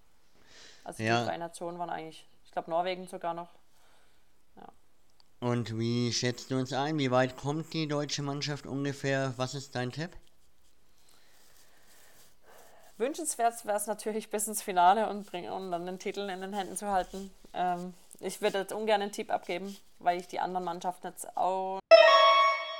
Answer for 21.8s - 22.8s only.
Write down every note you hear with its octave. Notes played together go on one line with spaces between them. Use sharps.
E5
D#5
A#5
C#6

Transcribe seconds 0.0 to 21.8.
Also die ja. drei Nationen waren eigentlich, ich glaube Norwegen sogar noch. Und wie schätzt du uns ein? Wie weit kommt die deutsche Mannschaft ungefähr? Was ist dein Tipp? Wünschenswert wäre es natürlich bis ins Finale und, bringen, und dann den Titel in den Händen zu halten. Ähm, ich würde jetzt ungern einen Tipp abgeben, weil ich die anderen Mannschaften jetzt auch